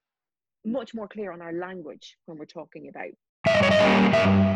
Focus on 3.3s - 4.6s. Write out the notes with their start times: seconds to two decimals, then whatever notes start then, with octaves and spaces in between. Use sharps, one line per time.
3.46 G2 E5
3.54 D#5
3.63 C#5
3.71 D#5
3.79 G3 A#3 C#4
4.13 G2 E5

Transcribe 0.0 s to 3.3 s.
much more clear on our language when we're talking about